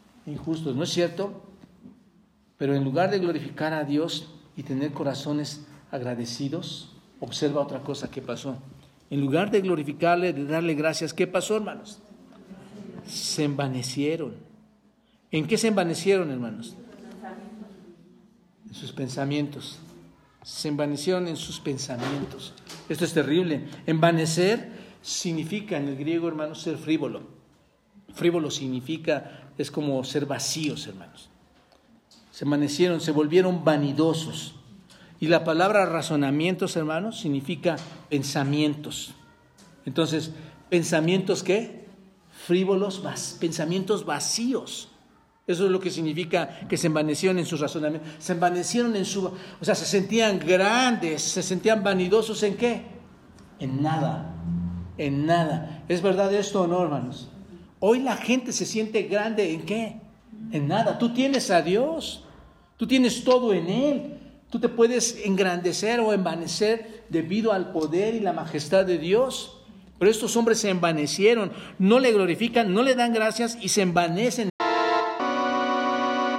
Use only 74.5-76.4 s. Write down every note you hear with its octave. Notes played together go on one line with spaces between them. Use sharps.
E4 F4 A4 A#4 B5 C6
B3 C#4 D4 F#4